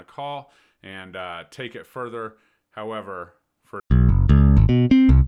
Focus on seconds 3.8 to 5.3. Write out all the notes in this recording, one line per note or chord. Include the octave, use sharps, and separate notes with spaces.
B1
F#1
C#2
G#1
B2
C4
C2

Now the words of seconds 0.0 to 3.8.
call and uh, take it further. However, for